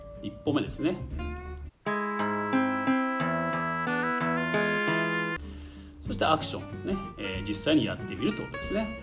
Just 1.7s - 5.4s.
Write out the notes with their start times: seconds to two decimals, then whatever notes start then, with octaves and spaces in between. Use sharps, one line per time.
1.86 G#3 E4
2.19 G#2
2.53 C4
2.87 C4
3.20 E2
3.53 E2
3.87 B3 D4
4.03 E4
4.20 E2 E4
4.37 F4
4.54 G#3
4.87 E3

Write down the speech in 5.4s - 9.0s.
そしてアクションね、えー、実際にやってみるということですね。